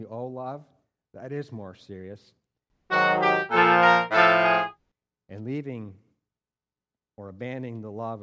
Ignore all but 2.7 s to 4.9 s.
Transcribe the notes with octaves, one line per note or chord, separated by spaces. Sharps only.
G#2 D#3 F#3 F#4
G4
A#2 F3 A4
A#4
A2 F3 A4
G#4